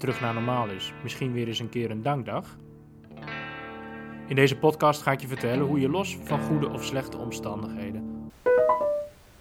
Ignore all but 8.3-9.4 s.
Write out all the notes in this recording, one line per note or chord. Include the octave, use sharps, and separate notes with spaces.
B4
D#5
B5
D5